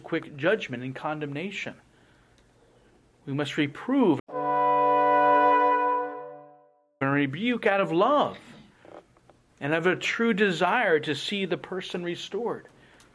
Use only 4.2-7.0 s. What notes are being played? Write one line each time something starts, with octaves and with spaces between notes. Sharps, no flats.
D3 B4